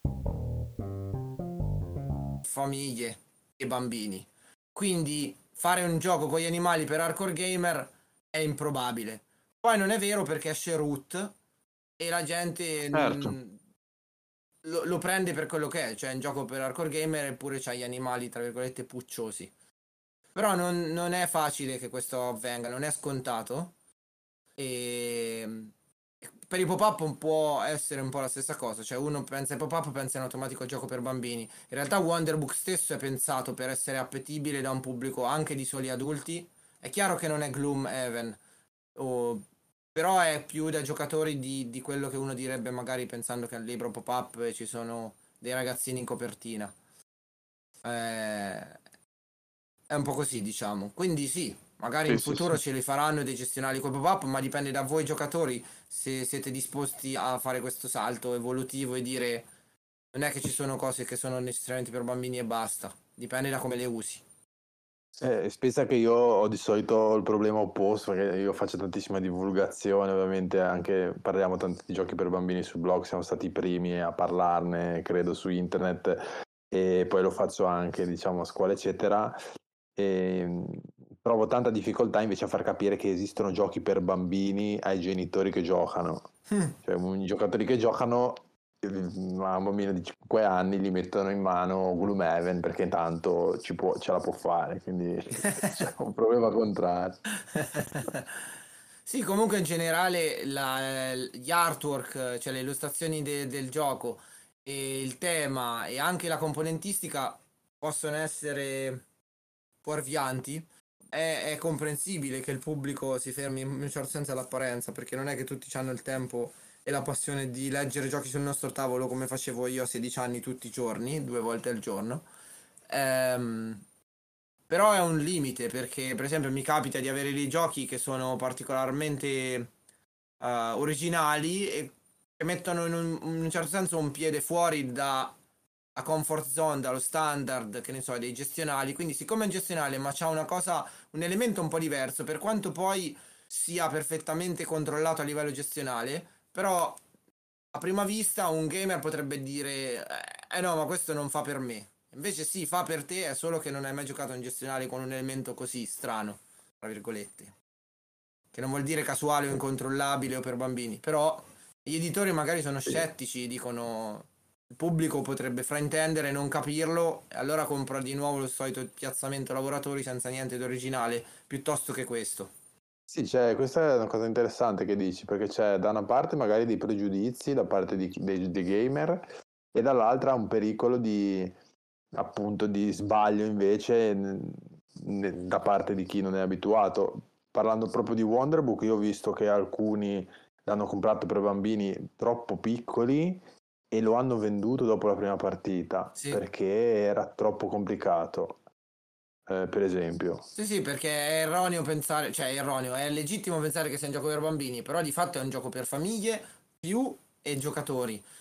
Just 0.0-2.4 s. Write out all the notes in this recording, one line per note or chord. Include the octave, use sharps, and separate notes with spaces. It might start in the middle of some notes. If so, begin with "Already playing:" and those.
C2
D#1
G2
C3
F3
G1
F2
C#3
C#2